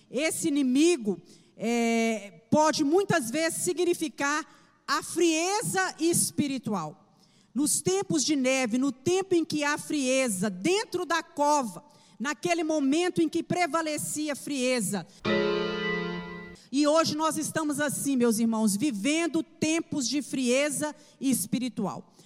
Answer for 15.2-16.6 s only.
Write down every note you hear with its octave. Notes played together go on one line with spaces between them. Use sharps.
F3 G#3 F4 G#4 A4 C#5 B5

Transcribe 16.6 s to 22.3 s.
E hoje nós estamos assim, meus irmãos, vivendo tempos de frieza espiritual.